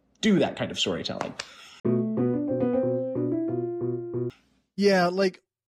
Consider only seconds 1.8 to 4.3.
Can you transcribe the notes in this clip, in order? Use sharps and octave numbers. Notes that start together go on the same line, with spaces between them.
B2 A3
B2 B3
D4
B2 C4
B3
C4
B2
B2 D4
E4
B2 F4
B2
B2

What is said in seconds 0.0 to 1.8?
do that kind of storytelling.